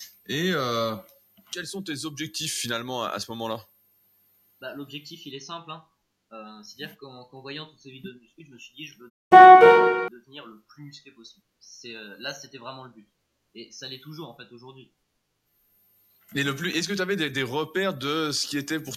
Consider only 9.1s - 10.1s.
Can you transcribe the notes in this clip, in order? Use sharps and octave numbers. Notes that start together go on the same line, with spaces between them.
F#4
A#4